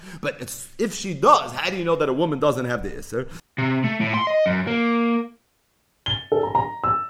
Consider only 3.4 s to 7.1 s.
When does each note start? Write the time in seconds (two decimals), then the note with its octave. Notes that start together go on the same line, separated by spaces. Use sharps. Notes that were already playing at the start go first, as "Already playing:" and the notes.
3.58 C3
3.84 A3
4.01 A2
4.14 C6
4.27 D#5
4.46 F#2
4.67 A#3
6.06 G7
6.32 A4
6.43 A#5
6.55 A#5
6.84 E6